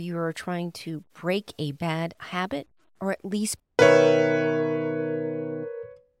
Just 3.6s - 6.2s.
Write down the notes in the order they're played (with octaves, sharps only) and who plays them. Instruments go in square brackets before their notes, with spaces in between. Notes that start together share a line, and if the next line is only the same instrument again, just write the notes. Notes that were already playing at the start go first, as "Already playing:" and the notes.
[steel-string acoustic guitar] B2 D#3 E5 [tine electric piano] A#4 [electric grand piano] B4 C#5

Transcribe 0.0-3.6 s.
you are trying to break a bad habit or at least